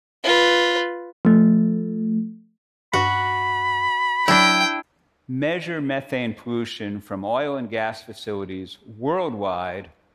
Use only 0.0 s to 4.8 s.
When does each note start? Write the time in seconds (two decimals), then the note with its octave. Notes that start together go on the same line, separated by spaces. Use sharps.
0.24 F4 B4
1.25 F3 A3
2.93 G2 F#4 B5
4.28 F#3 D4 E4 G5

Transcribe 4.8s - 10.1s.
measure methane pollution from oil and gas facilities worldwide